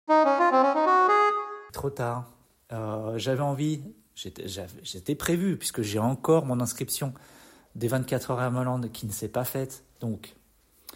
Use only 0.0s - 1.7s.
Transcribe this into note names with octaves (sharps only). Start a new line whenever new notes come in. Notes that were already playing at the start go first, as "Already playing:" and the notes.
D#4
C#4
F4
C4
C#4
D#4
F#4
G#4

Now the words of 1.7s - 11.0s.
trop tard. Euh, j'avais envie J'étais prévu, puisque j'ai encore mon inscription des 24 heures à Moland qui ne s'est pas faite. Donc,